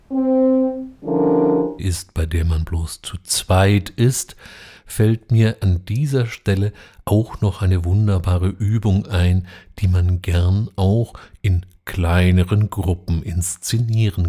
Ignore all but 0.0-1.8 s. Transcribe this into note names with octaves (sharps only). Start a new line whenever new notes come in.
C4
D3 F3 G3 C#4 E4 A#4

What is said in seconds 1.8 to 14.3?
ist, bei der man bloß zu zweit ist, fällt mir an dieser Stelle auch noch eine wunderbare Übung ein, die man gern auch in kleineren Gruppen inszenieren